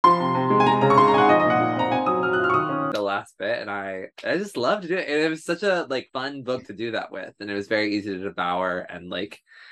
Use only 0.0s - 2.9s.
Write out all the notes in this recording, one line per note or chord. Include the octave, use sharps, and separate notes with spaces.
F3 C6
C3
C3
G#3
G#5
G#3 A#5
C#3 A#5
C#6
C#3 C6
A#5
D#4 G#5
F#5
F3 D#5
D#5
A#2
F#5
A#2
C4 A#5
C4 G#5
F#3 D#6
F#3 F6
F#6
F4
F6
C#6
D#3 D#6
C#4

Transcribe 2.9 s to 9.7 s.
the last bit, and I I just loved to do it. And it was such a like fun book to do that with, and it was very easy to devour, and like